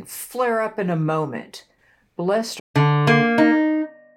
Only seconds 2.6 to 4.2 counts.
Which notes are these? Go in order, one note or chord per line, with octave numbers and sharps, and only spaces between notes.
D3
A#3
D#4